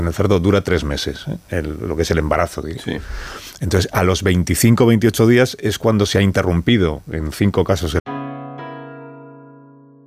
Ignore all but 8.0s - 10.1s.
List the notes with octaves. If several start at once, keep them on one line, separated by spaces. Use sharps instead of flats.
C#3 B3 E4
E4 A#4